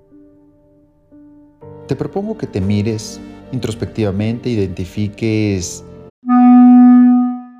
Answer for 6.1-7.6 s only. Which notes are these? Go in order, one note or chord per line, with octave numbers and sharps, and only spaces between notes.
B3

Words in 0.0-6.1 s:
Te propongo que te mires introspectivamente, identifiques